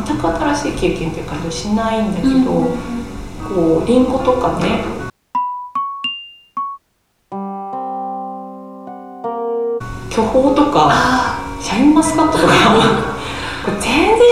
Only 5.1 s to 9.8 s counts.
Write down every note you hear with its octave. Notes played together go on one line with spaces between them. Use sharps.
B5
C#6
F7
C#6
G3
C4
F#5
A#3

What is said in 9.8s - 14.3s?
巨峰とかあシャインマスカットとか全